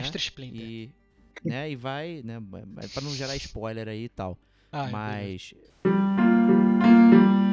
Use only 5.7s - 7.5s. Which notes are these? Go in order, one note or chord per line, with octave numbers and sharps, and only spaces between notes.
G3
A#3 F4
G3
A#3 F4
G3